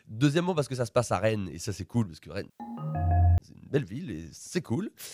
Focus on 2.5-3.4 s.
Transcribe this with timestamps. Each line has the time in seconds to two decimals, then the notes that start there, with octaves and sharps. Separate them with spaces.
2.60 A#3
2.77 D#3
2.95 F2
3.11 F2